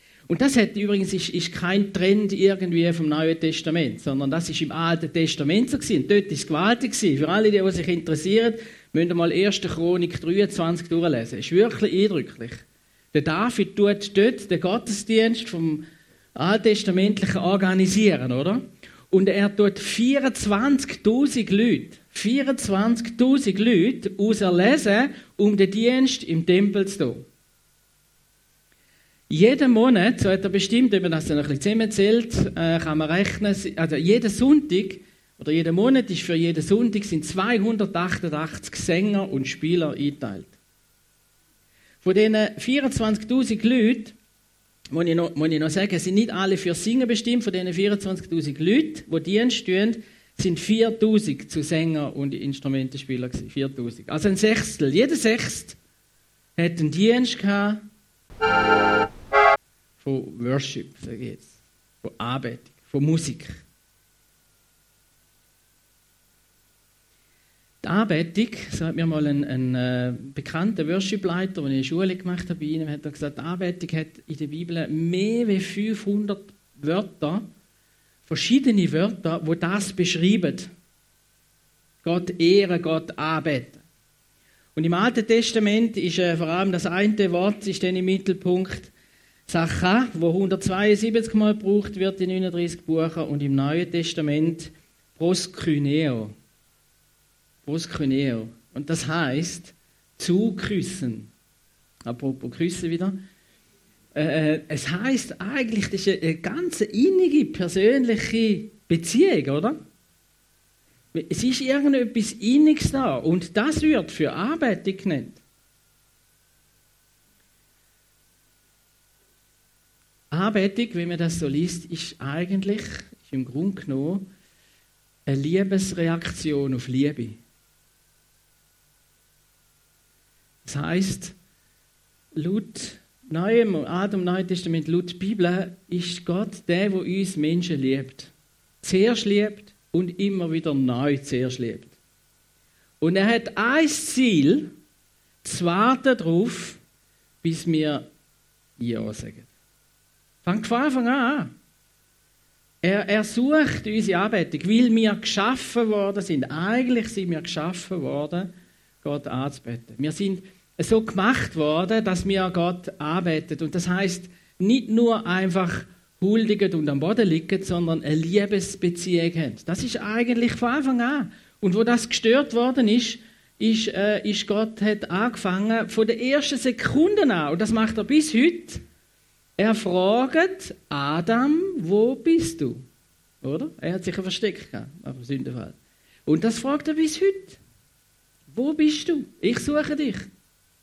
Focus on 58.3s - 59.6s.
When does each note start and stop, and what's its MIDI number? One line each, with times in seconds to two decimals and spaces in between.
58.41 59.03 41
58.41 59.03 44
58.41 59.03 69
58.41 59.03 79
58.41 59.03 89
59.33 59.54 68
59.33 59.54 73
59.33 59.54 76
59.33 59.54 77
59.33 59.54 79